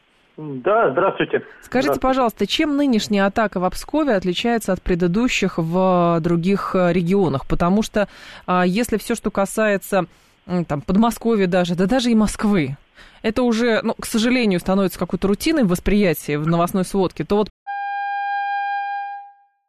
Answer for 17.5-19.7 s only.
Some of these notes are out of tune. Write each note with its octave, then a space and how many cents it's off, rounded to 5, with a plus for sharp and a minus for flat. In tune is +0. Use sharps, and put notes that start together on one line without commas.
G5 +45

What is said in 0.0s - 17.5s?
Да, здравствуйте. Скажите, здравствуйте. пожалуйста, чем нынешняя атака в Обскове отличается от предыдущих в других э, регионах? Потому что а, если все, что касается там, Подмосковья даже, да даже и Москвы, это уже, ну, к сожалению, становится какой-то рутиной в восприятии в новостной сводке, то вот